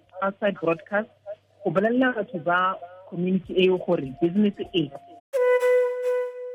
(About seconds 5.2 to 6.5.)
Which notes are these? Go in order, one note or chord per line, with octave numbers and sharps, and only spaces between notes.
C#5
B4
B4
B4